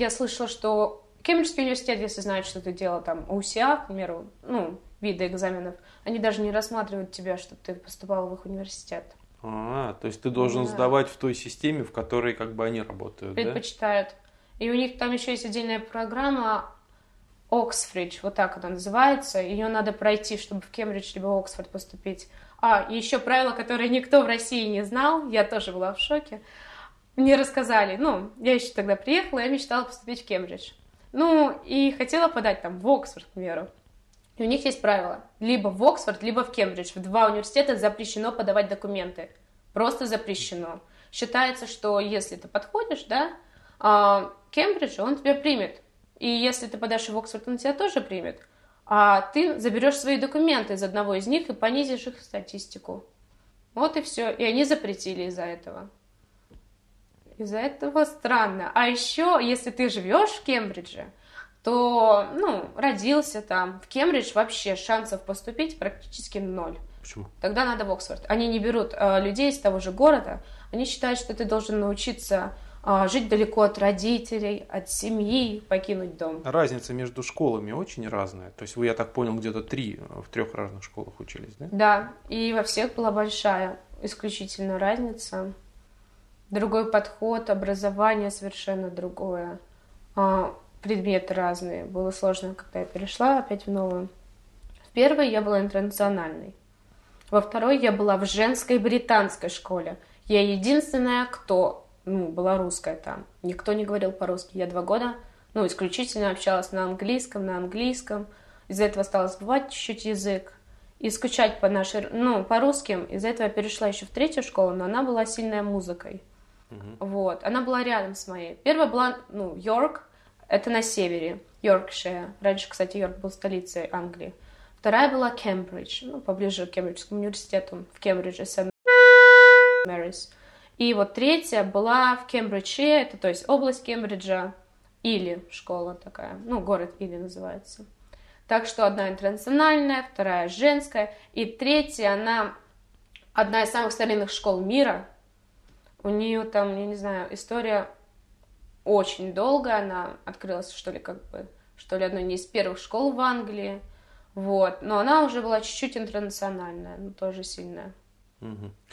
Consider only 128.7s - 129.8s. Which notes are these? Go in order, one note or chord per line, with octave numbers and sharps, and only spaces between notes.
B4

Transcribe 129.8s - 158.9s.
Мэрис. И вот третья была в Кембридже, это то есть область Кембриджа, или школа такая, ну, город Или называется. Так что одна интернациональная, вторая женская, и третья, она одна из самых старинных школ мира. У нее там, я не знаю, история очень долгая, она открылась, что ли, как бы, что ли, одной из первых школ в Англии. Вот. Но она уже была чуть-чуть интернациональная, но тоже сильная. Угу.